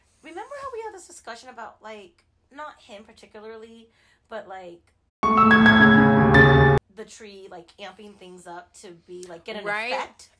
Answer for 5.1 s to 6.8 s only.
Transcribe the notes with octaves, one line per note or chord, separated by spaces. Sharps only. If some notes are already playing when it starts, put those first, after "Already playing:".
A3 C#6
E6
A2
G#6
A2
G#6
C#3
C#3
D#2
C#3 A6